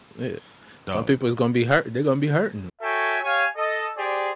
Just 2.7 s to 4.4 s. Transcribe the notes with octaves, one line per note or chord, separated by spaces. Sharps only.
F#4 A4 C#5 E5 G5 G#5
G4 C#5 F5 G#5
A4 D#5
G4 G#4 C5 D5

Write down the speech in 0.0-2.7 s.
Yeah. Dog. Some people is gonna be hurt. They're gonna be hurting.